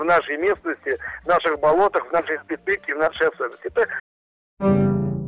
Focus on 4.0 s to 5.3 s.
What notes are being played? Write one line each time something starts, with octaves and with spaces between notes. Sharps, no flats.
F#1 E2 C#3 G3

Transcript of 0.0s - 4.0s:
в нашей местности, в наших болотах, в нашей специфике, в нашей особенности? Это